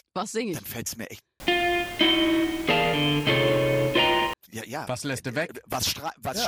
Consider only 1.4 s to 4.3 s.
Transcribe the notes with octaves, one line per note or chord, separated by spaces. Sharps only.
F4
D#4 E4 F#4
E2 G#4 A#4 D5 F5 A5
D3
C3 D#4 F4 G#4 A4 C#5
F4 B4 D#5 G5 A#5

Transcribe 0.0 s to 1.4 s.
was singe ich? dann fällt's mir echt,